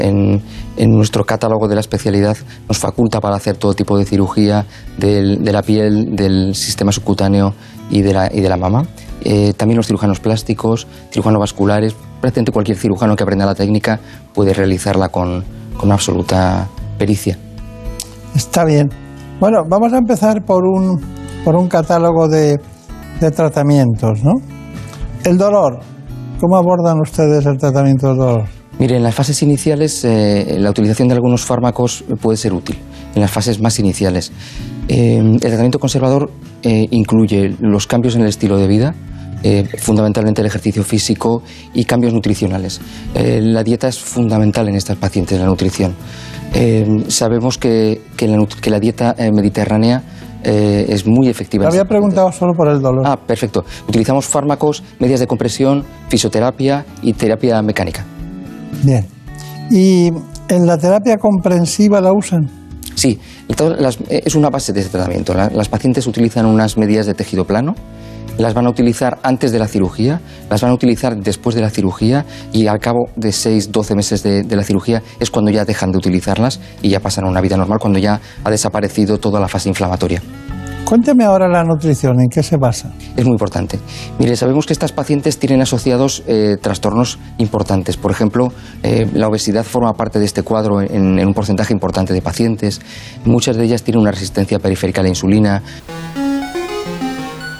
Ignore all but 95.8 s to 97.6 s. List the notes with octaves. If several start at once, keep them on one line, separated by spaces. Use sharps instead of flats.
E3
C#4
F#5
F4
G#4
F3
C4
D#3
F#6